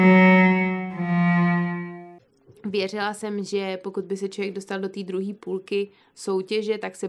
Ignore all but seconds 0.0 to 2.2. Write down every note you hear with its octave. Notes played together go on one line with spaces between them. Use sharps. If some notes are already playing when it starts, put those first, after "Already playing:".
Already playing: F#3
F3